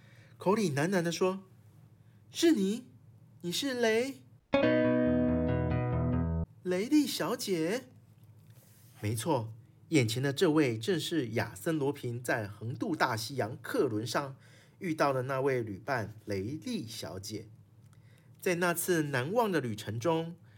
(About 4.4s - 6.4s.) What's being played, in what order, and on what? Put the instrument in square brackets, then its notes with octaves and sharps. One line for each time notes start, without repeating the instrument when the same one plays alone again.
[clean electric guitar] C#4
B2 B3 D#4
B2
E2
E2
B2
B2
E2
E2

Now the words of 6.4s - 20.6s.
雷利小姐？”没错，眼前的这位正是亚森·罗平在横渡大西洋客轮上遇到的那位旅伴雷利小姐。在那次难忘的旅程中，